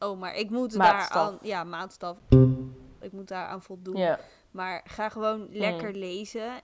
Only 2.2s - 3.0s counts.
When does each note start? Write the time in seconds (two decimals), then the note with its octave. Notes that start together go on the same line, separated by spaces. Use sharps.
2.32 C3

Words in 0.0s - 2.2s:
Oh, maar ik moet Maatstaf. daar aan... Ja, maatstaf.